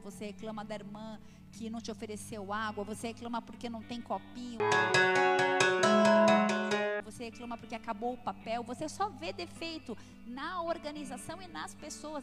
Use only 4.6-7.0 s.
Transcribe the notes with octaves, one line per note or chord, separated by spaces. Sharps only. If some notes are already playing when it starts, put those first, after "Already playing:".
Already playing: A2 G#4
F#3
F#3 F#4
C#4
F#3
F#3
G#3 E4
F#3
F#3
F#3
G#3